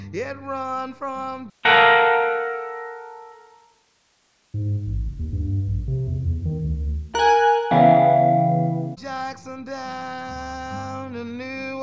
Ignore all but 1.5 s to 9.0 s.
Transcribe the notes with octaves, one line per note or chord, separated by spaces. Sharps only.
A4 A#4 F5 F#5
G#2
A1
F#1
D#2
G2
A#1
C3
E2
E2
D#3
D2
A#4 G#5 F#6
C#3 E3 B3 E5 F5 G5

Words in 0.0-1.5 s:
it run from